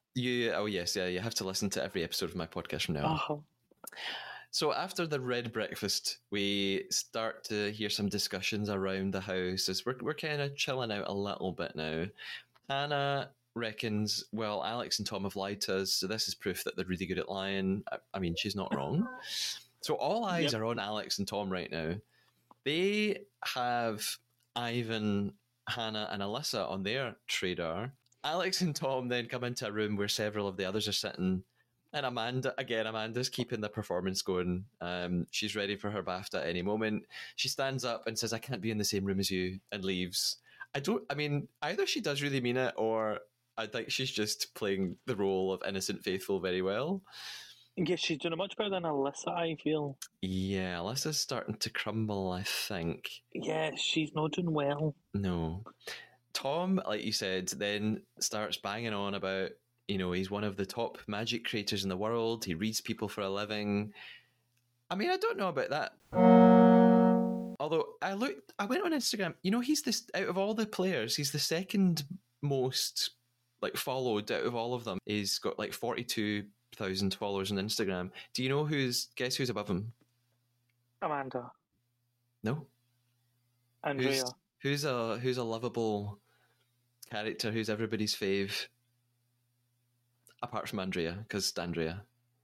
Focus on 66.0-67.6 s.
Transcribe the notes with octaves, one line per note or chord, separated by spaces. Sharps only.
F#3 A#3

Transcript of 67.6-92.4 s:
Although I looked, I went on Instagram. You know, he's this out of all the players, he's the second most like followed out of all of them. He's got like forty two thousand followers on Instagram. Do you know who's? Guess who's above him? Amanda, No. Andrea. Who's who's a who's a lovable character? Who's everybody's fave? Apart from Andrea, because Andrea